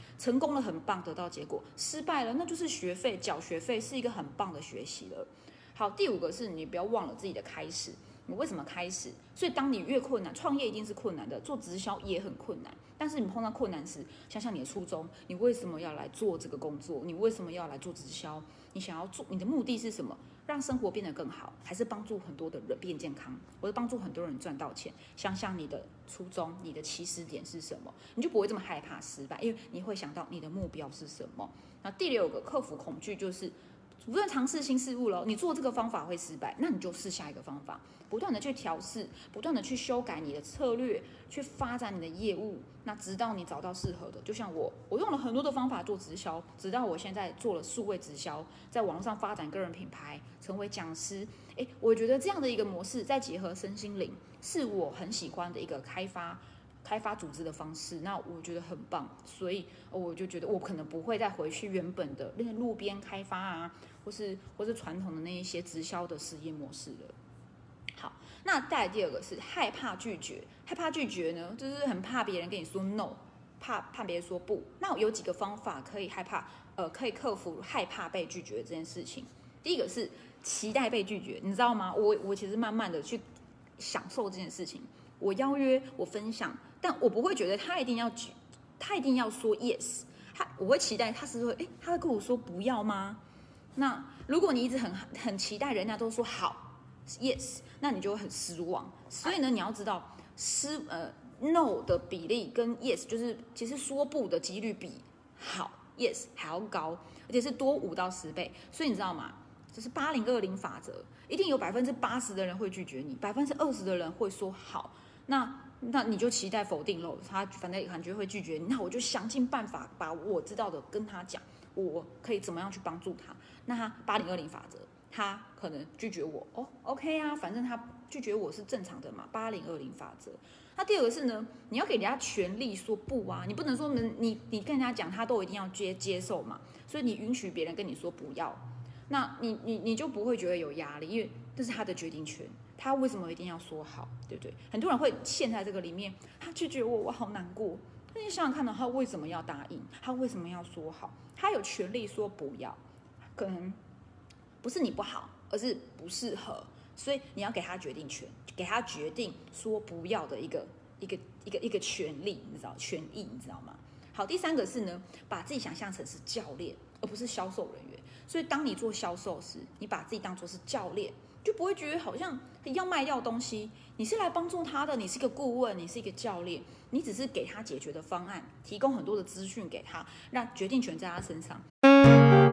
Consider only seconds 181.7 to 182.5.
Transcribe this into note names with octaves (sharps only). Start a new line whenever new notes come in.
C#4
C#3 A#3
G4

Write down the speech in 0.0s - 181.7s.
成功了很棒，得到结果；失败了，那就是学费，缴学费是一个很棒的学习了。好，第五个是你不要忘了自己的开始。你为什么开始？所以当你越困难，创业一定是困难的，做直销也很困难。但是你碰到困难时，想想你的初衷，你为什么要来做这个工作？你为什么要来做直销？你想要做，你的目的是什么？让生活变得更好，还是帮助很多的人变健康，或者帮助很多人赚到钱？想想你的初衷，你的起始点是什么？你就不会这么害怕失败，因为你会想到你的目标是什么。那第六个克服恐惧就是。不断尝试新事物了，你做这个方法会失败，那你就试下一个方法，不断的去调试，不断的去修改你的策略，去发展你的业务，那直到你找到适合的。就像我，我用了很多的方法做直销，直到我现在做了数位直销，在网络上发展个人品牌，成为讲师。诶，我觉得这样的一个模式，再结合身心灵，是我很喜欢的一个开发。开发组织的方式，那我觉得很棒，所以我就觉得我可能不会再回去原本的那些路边开发啊，或是或是传统的那一些直销的实验模式了。好，那再来第二个是害怕拒绝，害怕拒绝呢，就是很怕别人跟你说 no，怕怕别人说不。那有几个方法可以害怕，呃，可以克服害怕被拒绝这件事情。第一个是期待被拒绝，你知道吗？我我其实慢慢的去享受这件事情。我邀约，我分享，但我不会觉得他一定要举，他一定要说 yes，他我会期待他是说，诶，他会跟我说不要吗？那如果你一直很很期待人家都说好 yes，那你就会很失望。所以呢，你要知道失呃 no 的比例跟 yes 就是其实说不的几率比 好 yes 还要高，而且是多五到十倍。所以你知道吗？这是八零二零法则，一定有百分之八十的人会拒绝你，百分之二十的人会说好。那那你就期待否定喽，他反正感觉会拒绝你，那我就想尽办法把我知道的跟他讲，我可以怎么样去帮助他？那他八零二零法则，他可能拒绝我哦，OK 啊，反正他拒绝我是正常的嘛，八零二零法则。那第二个是呢，你要给人家权利说不啊，你不能说能你你跟人家讲，他都一定要接接受嘛，所以你允许别人跟你说不要，那你你你就不会觉得有压力，因为这是他的决定权。他为什么一定要说好，对不对？很多人会陷在这个里面，他拒绝我，我好难过。那你想想看到他为什么要答应？他为什么要说好？他有权利说不要，可能不是你不好，而是不适合，所以你要给他决定权，给他决定说不要的一个一个一个一个权利，你知道权益，你知道吗？好，第三个是呢，把自己想象成是教练，而不是销售人员。所以当你做销售时，你把自己当做是教练。就不会觉得好像要卖掉东西，你是来帮助他的，你是一个顾问，你是一个教练，你只是给他解决的方案，提供很多的资讯给他，让决定权在他身上。